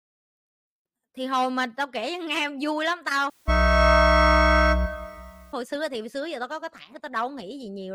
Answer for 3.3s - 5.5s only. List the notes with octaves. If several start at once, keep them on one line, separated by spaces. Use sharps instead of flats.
B1 D#4 E5 C#6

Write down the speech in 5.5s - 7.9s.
Hồi xưa thì hồi xưa giờ tao có cái thẻ tao đâu nghĩ gì nhiều